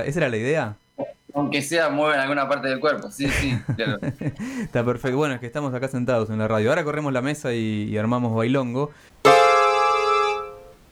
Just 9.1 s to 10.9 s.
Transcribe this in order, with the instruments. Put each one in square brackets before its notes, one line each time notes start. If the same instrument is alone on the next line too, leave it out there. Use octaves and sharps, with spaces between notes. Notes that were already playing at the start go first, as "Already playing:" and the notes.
[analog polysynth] G#4 D6 E6 [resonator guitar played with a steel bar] A4 C5 F5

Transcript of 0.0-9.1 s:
¿Esa era la idea? Aunque sea, mueven alguna parte del cuerpo, sí, sí, claro. Está perfecto. Bueno, es que estamos acá sentados en la radio. Ahora corremos la mesa y, y armamos bailongo.